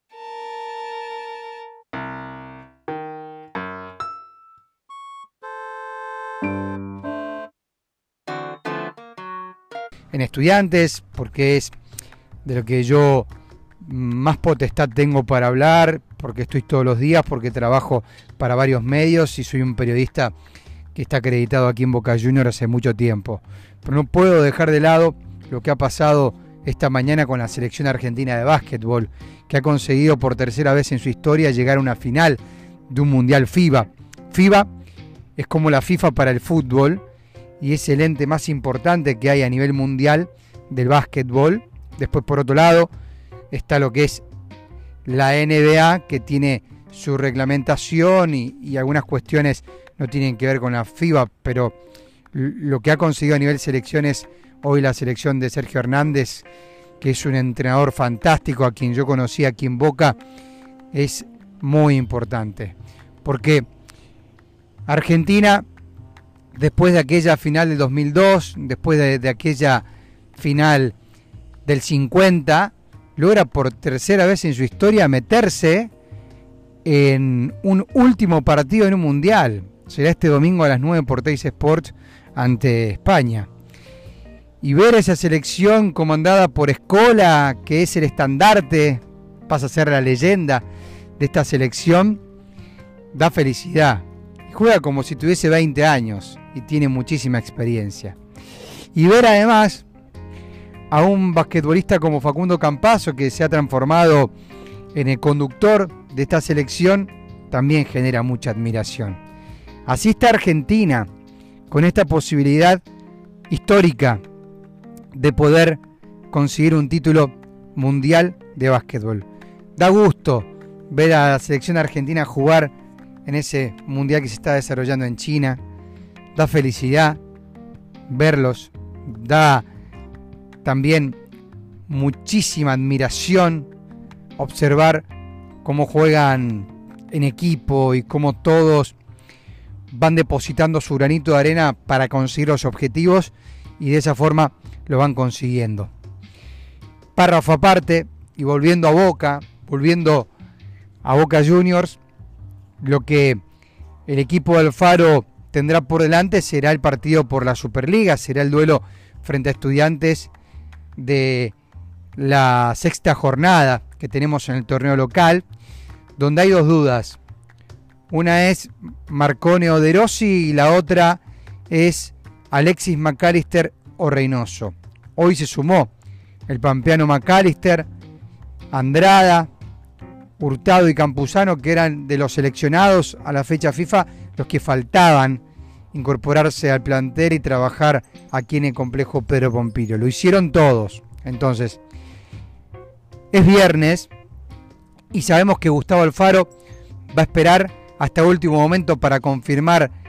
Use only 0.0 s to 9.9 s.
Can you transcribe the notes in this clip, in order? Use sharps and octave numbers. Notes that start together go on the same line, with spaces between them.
A#4 A5
C2
D#3
F#2
E6
C#6
A4 C5
G2 D7
A3 D4 C5
D3 E3 C4 F#4 D5
D3 F3 A3 B3 C#4 E4
A#3
F#3
A#4 F5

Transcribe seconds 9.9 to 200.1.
en estudiantes, porque es de lo que yo más potestad tengo para hablar, porque estoy todos los días, porque trabajo para varios medios y soy un periodista que está acreditado aquí en Boca Juniors hace mucho tiempo. Pero no puedo dejar de lado lo que ha pasado esta mañana con la selección argentina de básquetbol, que ha conseguido por tercera vez en su historia llegar a una final de un Mundial FIBA. FIBA es como la FIFA para el fútbol y es el ente más importante que hay a nivel mundial del básquetbol. Después, por otro lado, está lo que es la NBA, que tiene su reglamentación y, algunas cuestiones no tienen que ver con la FIBA, pero lo que ha conseguido a nivel selecciones hoy la selección de Sergio Hernández, que es un entrenador fantástico a quien yo conocí aquí en Boca, es muy importante. Porque Argentina, después de aquella final del 2002, después de, aquella final del 50, logra por tercera vez en su historia meterse en un último partido en un mundial. Será este domingo a las 9 por Teis Sports ante España. Y ver esa selección comandada por Escola, que es el estandarte, pasa a ser la leyenda de esta selección, da felicidad. Juega como si tuviese 20 años y tiene muchísima experiencia. Y ver además a un basquetbolista como Facundo Campazo, que se ha transformado en el conductor de esta selección, también genera mucha admiración. Así está Argentina, con esta posibilidad histórica de poder conseguir un título mundial de básquetbol. Da gusto ver a la selección argentina jugar en ese mundial que se está desarrollando en China. Da felicidad verlos, da también muchísima admiración observar cómo juegan en equipo y cómo todos van depositando su granito de arena para conseguir los objetivos y de esa forma lo van consiguiendo. Párrafo aparte y volviendo a Boca, volviendo a Boca Juniors, lo que el equipo de Alfaro tendrá por delante será el partido por la Superliga, será el duelo frente a estudiantes de la sexta jornada que tenemos en el torneo local, donde hay dos dudas. Una es Marcone o y la otra es Alexis McAllister o Reynoso. Hoy se sumó el pampeano McAllister, Andrada, Hurtado y Campuzano, que eran de los seleccionados a la fecha FIFA, los que faltaban incorporarse al plantel y trabajar aquí en el complejo Pedro Pompilio. Lo hicieron todos. Entonces, es viernes y sabemos que Gustavo Alfaro va a esperar hasta último momento para confirmar